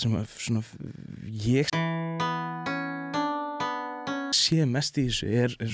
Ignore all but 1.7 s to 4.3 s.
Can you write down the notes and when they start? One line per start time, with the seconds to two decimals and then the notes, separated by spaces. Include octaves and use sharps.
1.73 E3
2.20 B3
2.66 C#4
3.14 D4
3.60 B3
4.07 C#4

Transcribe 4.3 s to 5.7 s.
sé mest í þessu er, er